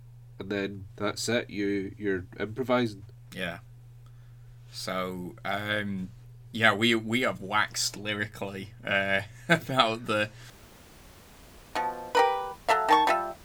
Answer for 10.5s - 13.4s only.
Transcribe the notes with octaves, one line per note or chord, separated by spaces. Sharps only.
B2 F3
G4 A#4 B4
F#3 A4 E5 F5
D#3 A5 C#6
G3 F4 E5